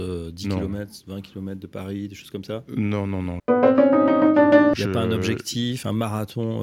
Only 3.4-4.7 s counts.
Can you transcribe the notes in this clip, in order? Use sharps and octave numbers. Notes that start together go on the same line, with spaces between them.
B3
C4
C#4
D#4
D#4
D#4
D4
D4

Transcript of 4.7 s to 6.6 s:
Il n'y a je- pas un objectif, un marathon